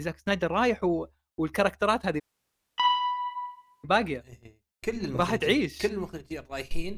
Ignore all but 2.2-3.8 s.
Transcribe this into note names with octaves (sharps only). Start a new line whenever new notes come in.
B5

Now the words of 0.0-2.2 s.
زاك سنايدر رايح. والكاركترات هذه